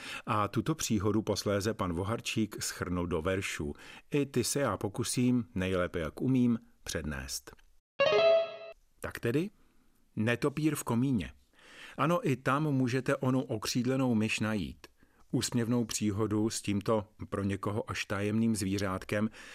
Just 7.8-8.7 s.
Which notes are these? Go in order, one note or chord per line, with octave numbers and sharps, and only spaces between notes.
C#5
D#5
G#4
E5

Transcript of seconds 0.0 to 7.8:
A tuto příhodu posléze pan Voharčík schrnul do veršů. I ty se já pokusím, nejlépe jak umím, přednést.